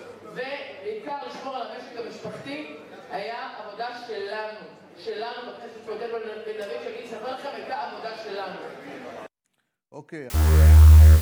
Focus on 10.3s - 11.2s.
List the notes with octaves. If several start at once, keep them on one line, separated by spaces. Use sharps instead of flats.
D#2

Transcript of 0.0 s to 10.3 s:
ובעיקר לשמור על המשק המשפחתי היה עבודה שלנו, שלנו בכנסת פרויקט בן דוד שאני אספר לכם הייתה עבודה שלנו. אוקיי,